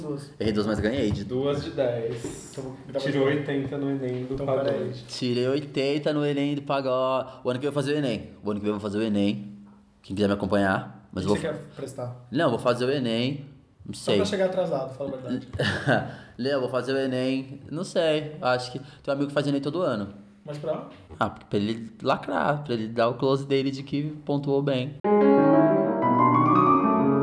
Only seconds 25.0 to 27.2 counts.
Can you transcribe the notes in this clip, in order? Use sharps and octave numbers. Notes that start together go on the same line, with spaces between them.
G#3
C#4
D#3
E4
G3
A#3
B2 B5
D4 C6
D#3 C#6
D6
F#3 D#6
F#2 D6
A3
C#3